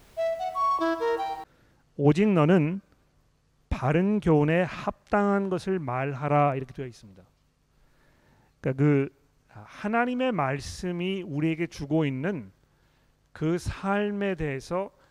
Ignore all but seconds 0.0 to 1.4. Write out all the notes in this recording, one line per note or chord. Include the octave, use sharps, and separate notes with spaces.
E5
F#5
C#6
E4
A#4
G5